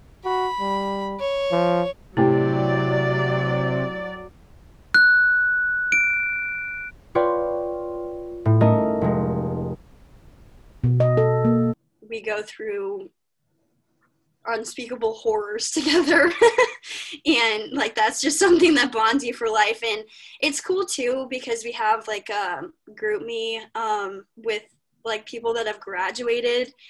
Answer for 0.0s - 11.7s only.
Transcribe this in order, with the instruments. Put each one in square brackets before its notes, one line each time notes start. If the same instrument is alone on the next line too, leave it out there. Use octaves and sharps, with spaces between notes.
[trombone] F#4 [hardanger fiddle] B5
[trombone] G3
[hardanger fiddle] C#5
[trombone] F3
[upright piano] A2 G4 G5 [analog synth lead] C3 [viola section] F#3 D5 [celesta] E4
[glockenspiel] F#6
D7
[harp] F4 B4 C#5 D5 G5
A2
A3 C#4 D#4 A4 A#4 D#5
F1 G#3
[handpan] B2
D#5
A4
A#3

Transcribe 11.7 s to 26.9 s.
we go through unspeakable horrors together. And like that's just something that bonds you for life. And it's cool too because we have like a GroupMe um, with like people that have graduated